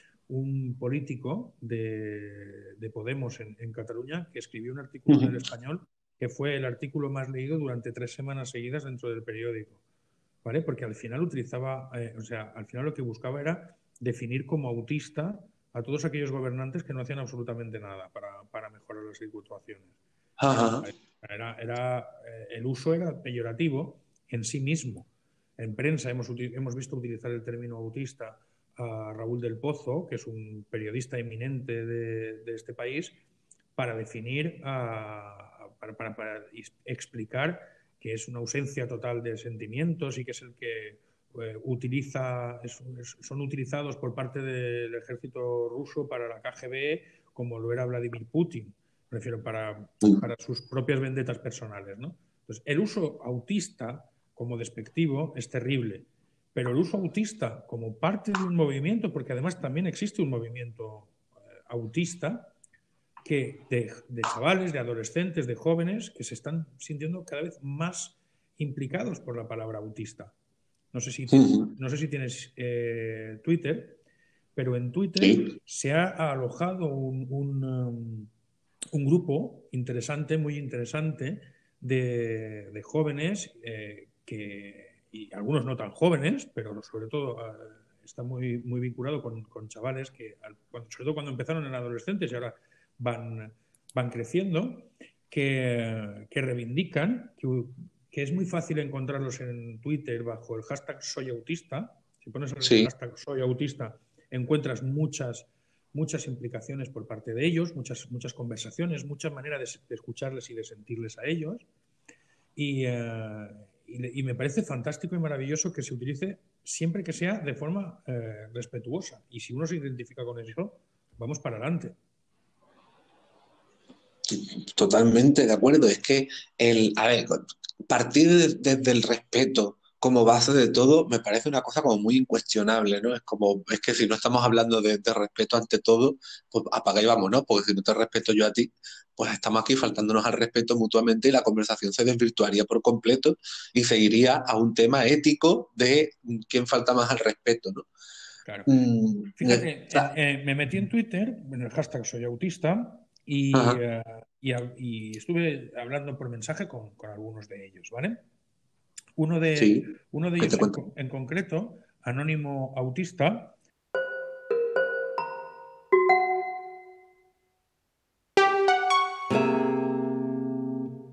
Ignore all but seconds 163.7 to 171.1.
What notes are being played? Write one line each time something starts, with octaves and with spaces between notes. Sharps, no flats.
C5
A#4
C5
A#5
F#4
F#5
G4
F#5
C#6
C3 A#3 G#4 E5